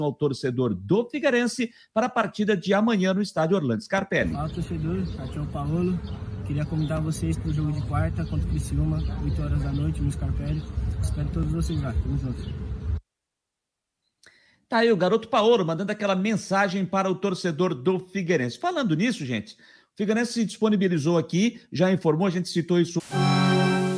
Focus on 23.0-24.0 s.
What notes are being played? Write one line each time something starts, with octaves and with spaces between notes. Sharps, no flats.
C#3 F#3 G5 E6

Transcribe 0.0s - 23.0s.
ao torcedor do Figueirense para a partida de amanhã no estádio Orlando Scarpelli. Fala, torcedor, aqui é o Paulo. Queria convidar vocês para o jogo de quarta contra o Criciúma, 8 horas da noite, no Scarpelli. Espero todos vocês lá. Tamo junto. Tá aí o garoto Paoro mandando aquela mensagem para o torcedor do Figueirense. Falando nisso, gente, o Figueirense se disponibilizou aqui, já informou, a gente citou isso